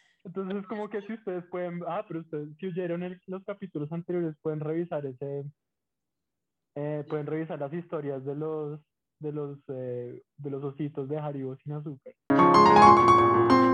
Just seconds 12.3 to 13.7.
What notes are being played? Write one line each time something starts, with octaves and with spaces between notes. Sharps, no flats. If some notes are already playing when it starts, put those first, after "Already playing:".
Already playing: C#3 D#4
F3 C#6
G#3 C6
A#5
G#3
G#5
C#6
A#2 C6
C#6
A#2
C#6
A#2 C#6
A#2
C4 C6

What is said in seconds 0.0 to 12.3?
Entonces es como que si ustedes pueden, ah, pero ustedes si oyeron el- los capítulos anteriores pueden revisar ese, eh, pueden revisar las historias de los, de los, eh, de los ositos de Haribo sin azúcar.